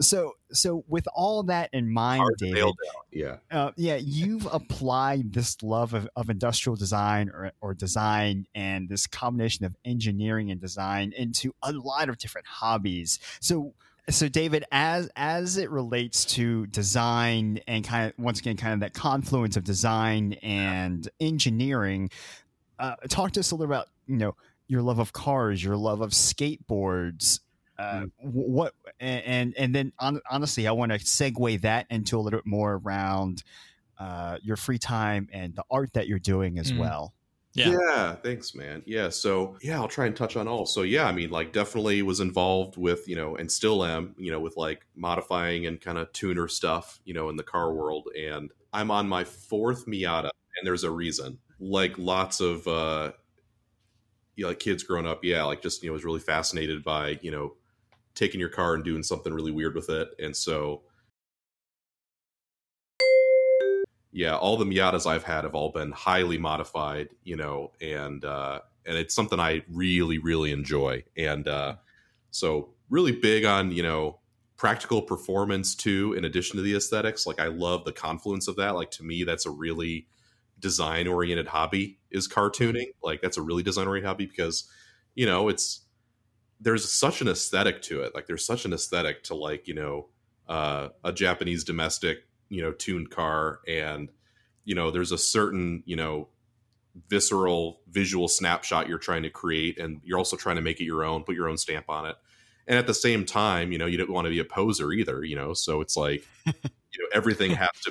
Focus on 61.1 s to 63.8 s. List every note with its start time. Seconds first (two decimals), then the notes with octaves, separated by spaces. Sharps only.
63.00 C5
63.61 G4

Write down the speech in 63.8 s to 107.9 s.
yeah, all the Miatas I've had have all been highly modified, you know, and uh, and it's something I really, really enjoy. And uh, so, really big on you know practical performance too. In addition to the aesthetics, like I love the confluence of that. Like to me, that's a really design oriented hobby is car tuning. Like that's a really design oriented hobby because you know it's there's such an aesthetic to it. Like there's such an aesthetic to like you know uh, a Japanese domestic you know tuned car and you know there's a certain you know visceral visual snapshot you're trying to create and you're also trying to make it your own put your own stamp on it. And at the same time you know you don't want to be a poser either you know? So it's like you know everything has to